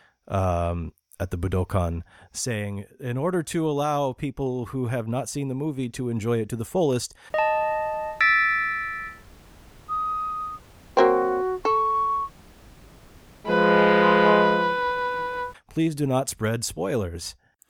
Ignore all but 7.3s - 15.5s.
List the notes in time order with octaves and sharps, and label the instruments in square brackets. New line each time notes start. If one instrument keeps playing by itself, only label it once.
[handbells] D#5 A5
E6 A6 B6 D7
[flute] D#6
[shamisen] F#3 A#3 C4 [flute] F#4
[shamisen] A4 [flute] C#6
[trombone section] F3 G#3 [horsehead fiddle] B4